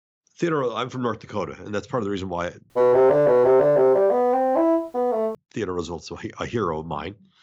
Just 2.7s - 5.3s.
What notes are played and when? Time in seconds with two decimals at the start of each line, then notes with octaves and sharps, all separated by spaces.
2.76 B2
2.93 C3
3.10 D3
3.27 B2
3.44 C3
3.60 D3
3.77 C3
3.94 G3
4.11 B3
4.33 C4
4.56 E4
4.94 B3
5.12 A3